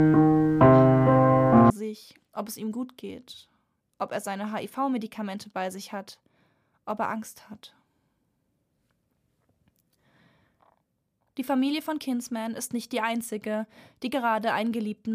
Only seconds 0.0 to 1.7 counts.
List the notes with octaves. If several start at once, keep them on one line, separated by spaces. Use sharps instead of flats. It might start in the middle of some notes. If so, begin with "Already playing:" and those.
Already playing: D#3
D#3
C3
C4
A#2